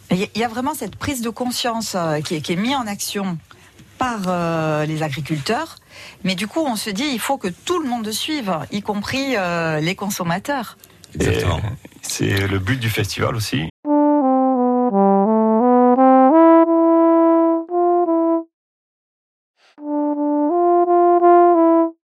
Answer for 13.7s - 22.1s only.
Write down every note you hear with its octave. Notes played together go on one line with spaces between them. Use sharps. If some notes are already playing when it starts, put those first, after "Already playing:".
D4
C4
B3
G3
A3
B3
C4
E4
E4
F4
E4
D4
D4
F4
F4
F4
E4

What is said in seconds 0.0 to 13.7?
Il y a- il y a vraiment cette prise de conscience euh, qui est, qui est mise en action par euh, les agriculteurs. Mais du coup, on se dit, il faut que tout le monde suive, y compris euh, les consommateurs. Exactement. Et C'est le but du festival aussi.